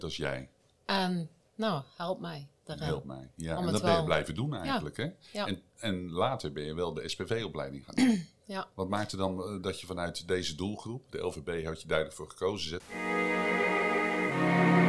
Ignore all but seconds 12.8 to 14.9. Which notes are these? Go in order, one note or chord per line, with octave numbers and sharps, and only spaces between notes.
F#3 A#3 D#4 G#4 B4
C#3 F3 A#3 D#4 F#4